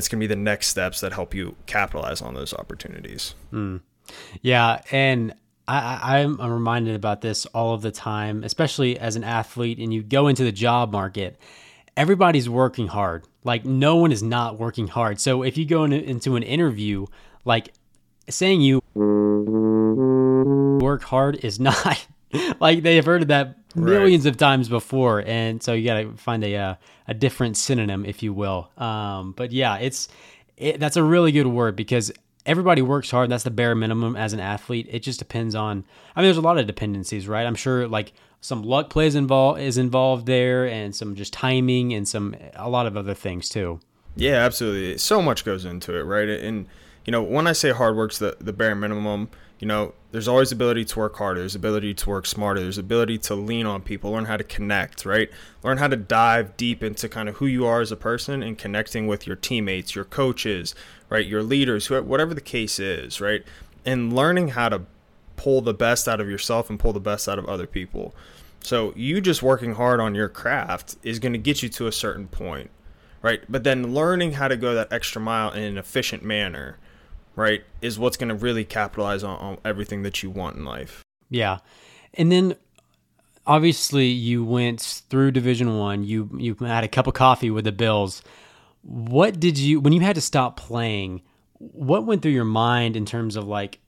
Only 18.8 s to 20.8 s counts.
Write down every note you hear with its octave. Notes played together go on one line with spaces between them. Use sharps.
G#2
A2
C3
C#3